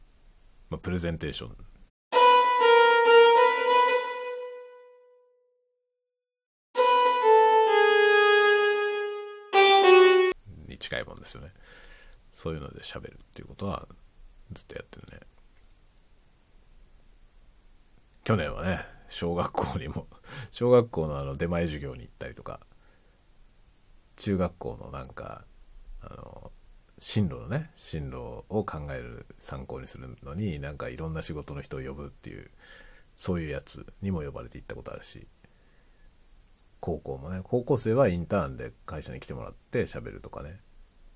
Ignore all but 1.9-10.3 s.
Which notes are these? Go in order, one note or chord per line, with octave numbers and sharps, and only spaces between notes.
B4
A#4
A#4
B4
B4
B4
A4
G#4
G4
F#4